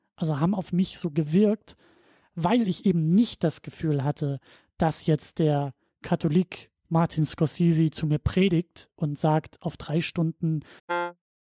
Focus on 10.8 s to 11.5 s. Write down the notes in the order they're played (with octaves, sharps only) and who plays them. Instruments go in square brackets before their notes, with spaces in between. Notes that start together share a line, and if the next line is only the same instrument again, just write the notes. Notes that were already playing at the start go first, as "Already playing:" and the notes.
[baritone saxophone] F3